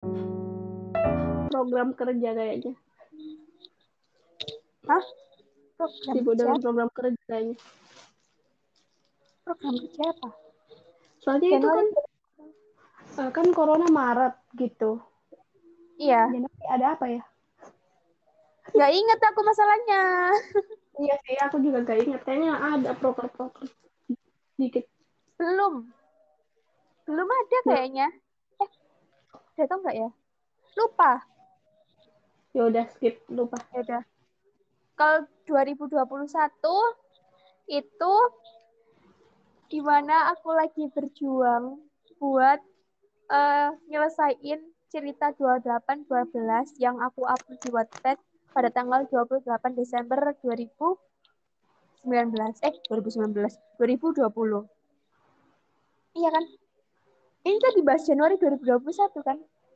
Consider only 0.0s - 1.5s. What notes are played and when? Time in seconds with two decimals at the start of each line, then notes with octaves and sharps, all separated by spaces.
0.03 G#2 F#3
0.95 E5
1.04 E2 C#3 E3 D5